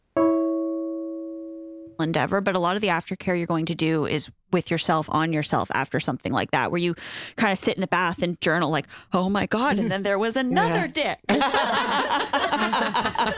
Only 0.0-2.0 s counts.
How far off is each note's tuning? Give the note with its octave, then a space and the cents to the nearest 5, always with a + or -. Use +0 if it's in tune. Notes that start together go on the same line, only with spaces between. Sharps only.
E4 -10 C#5 +0